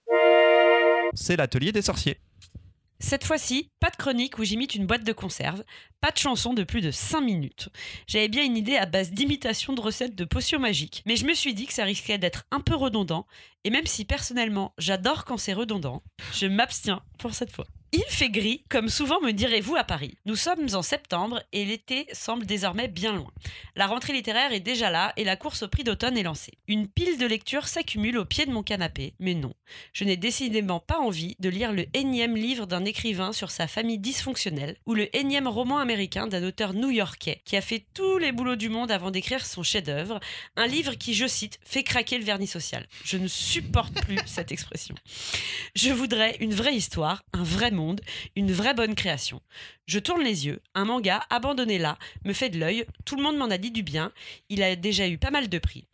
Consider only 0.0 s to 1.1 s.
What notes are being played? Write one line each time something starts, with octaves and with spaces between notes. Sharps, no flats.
F4 A#4 D#5 F5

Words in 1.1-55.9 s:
C'est l'Atelier des Sorciers. Cette fois-ci, pas de chronique où j'imite une boîte de conserve, pas de chanson de plus de 5 minutes. J'avais bien une idée à base d'imitation de recettes de potions magiques, mais je me suis dit que ça risquait d'être un peu redondant, et même si personnellement j'adore quand c'est redondant, je m'abstiens pour cette fois. Il fait gris, comme souvent me direz-vous à Paris. Nous sommes en septembre et l'été semble désormais bien loin. La rentrée littéraire est déjà là et la course au prix d'automne est lancée. Une pile de lectures s'accumule au pied de mon canapé, mais non, je n'ai décidément pas envie de lire le énième livre d'un écrivain sur sa famille dysfonctionnelle ou le énième roman américain d'un auteur new-yorkais qui a fait tous les boulots du monde avant d'écrire son chef-d'œuvre, un livre qui, je cite, fait craquer le vernis social. Je ne supporte plus cette expression. Je voudrais une vraie histoire, un vrai monde, une vraie bonne création. Je tourne les yeux, un manga abandonné là me fait de l'œil, tout le monde m'en a dit du bien, il a déjà eu pas mal de prix.